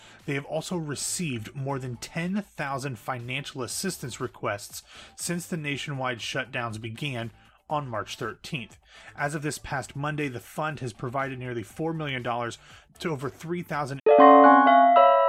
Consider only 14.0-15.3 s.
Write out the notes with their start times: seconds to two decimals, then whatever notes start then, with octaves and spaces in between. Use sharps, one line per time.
14.06 A4 D5 F5
14.18 C#4 F#5 C6 C#6 A#6
14.44 C4 G#5 C#6 F#6
14.66 E5 F5
14.96 C#5 E5 B5 E6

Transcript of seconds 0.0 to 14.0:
they have also received more than 10,000 financial assistance requests since the nationwide shutdowns began on March 13th. As of this past Monday, the fund has provided nearly $4 million to over 3,000